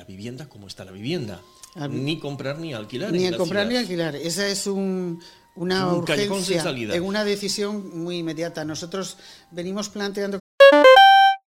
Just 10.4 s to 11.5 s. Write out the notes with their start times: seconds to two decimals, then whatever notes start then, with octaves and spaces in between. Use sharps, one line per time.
10.60 C#5
10.72 D4
10.84 C5
10.96 G5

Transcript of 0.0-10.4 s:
vivienda, ¿cómo está la vivienda? Ni comprar ni alquilar. Ni comprar ni alquilar. Esa es un, una urgencia, en una decisión muy inmediata. Nosotros venimos planteando